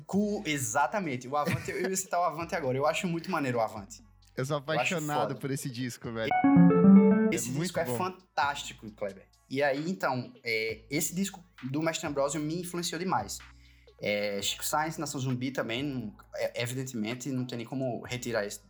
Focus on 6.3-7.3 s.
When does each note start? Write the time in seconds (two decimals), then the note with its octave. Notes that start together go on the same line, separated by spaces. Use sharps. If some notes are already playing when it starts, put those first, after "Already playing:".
6.31 F#5
6.44 C#4
6.56 F3
6.70 A4
6.84 G3
6.96 A4
7.11 A3